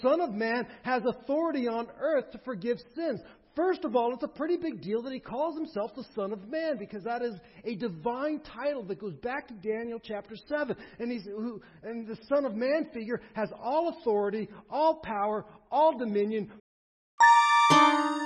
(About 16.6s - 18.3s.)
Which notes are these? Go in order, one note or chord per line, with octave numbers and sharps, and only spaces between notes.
A#5 D6 A6
D4 D#4 C6